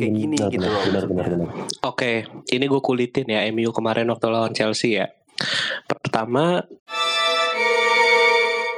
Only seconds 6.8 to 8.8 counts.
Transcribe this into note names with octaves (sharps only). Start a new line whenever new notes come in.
B4 E5 A5 D6 E6 A6
A3 A#4 B4 D6 C#7 D7